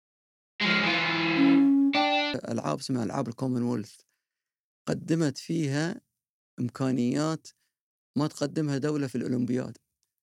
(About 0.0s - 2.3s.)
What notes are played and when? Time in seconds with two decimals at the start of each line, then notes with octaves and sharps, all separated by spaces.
0.62 F3 G#3
0.84 E3 F4
1.37 C#4
1.95 D4 G5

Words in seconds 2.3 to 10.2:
ألعاب اسمها ألعاب الكومنولث قدمت فيها إمكانيات ما تقدمها دولة في الأولمبياد.